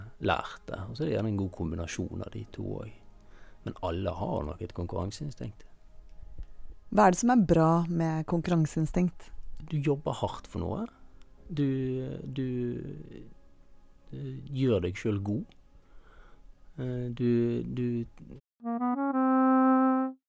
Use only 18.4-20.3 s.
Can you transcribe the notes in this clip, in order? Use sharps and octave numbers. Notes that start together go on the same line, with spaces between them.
A#3
B3
C#4
C4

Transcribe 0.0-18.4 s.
lært det. Og så er det gjerne en god kombinasjon av de to òg. Men alle har nok et konkurranseinstinkt. Hva er det som er bra med konkurranseinstinkt? Du jobber hardt for noe. Du, du du gjør deg sjøl god. Eh, Du, du